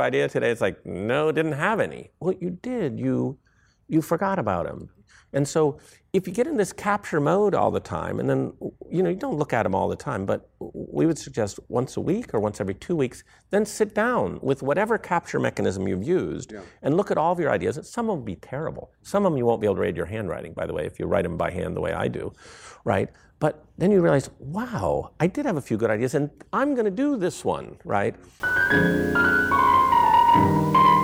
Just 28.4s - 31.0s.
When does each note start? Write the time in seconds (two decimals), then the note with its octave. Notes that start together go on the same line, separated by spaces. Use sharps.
28.43 F#6
28.56 G6
28.70 F2 D3 F3 G#3 G#6
29.15 F6
29.24 F#6
29.51 C#6
29.58 C6
29.67 B5
29.73 C6
29.92 A#5
30.03 A5
30.13 A#5
30.28 A#5
30.34 G2 D#3 G3 B5
30.74 C6
30.85 B5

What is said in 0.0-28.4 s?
idea today?" It's like, "No, didn't have any." Well, you did. You you forgot about them. And so if you get in this capture mode all the time, and then, you know, you don't look at them all the time, but we would suggest once a week or once every two weeks, then sit down with whatever capture mechanism you've used yeah. and look at all of your ideas. Some of them will be terrible. Some of them you won't be able to read your handwriting, by the way, if you write them by hand the way I do, right? But then you realize, wow, I did have a few good ideas, and I'm going to do this one, right?